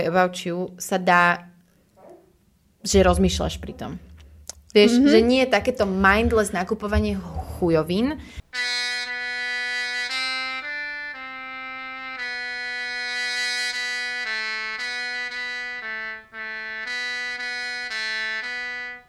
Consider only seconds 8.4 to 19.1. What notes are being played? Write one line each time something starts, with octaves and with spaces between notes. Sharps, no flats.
B3
B3
C4
D4
C4
B3
B3
A3
B3
B3
A3
A3
B3
B3
A3
B3